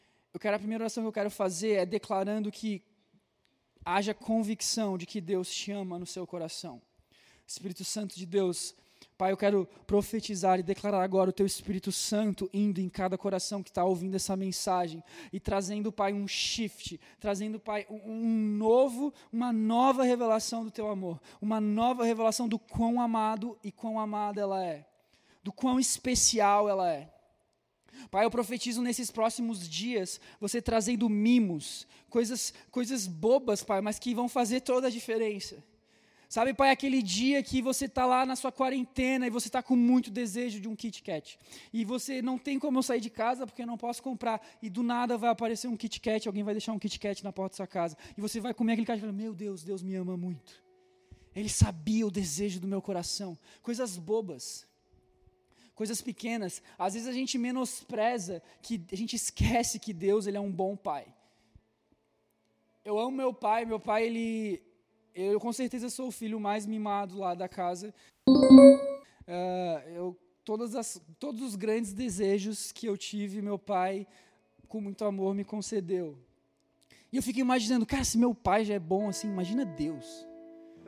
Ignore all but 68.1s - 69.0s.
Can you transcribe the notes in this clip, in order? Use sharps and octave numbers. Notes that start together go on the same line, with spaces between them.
C4
D4
C5
C4
C#5